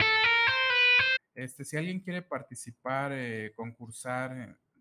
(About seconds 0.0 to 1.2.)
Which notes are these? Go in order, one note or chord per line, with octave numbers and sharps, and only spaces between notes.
A4
A#4
C5
B4
C5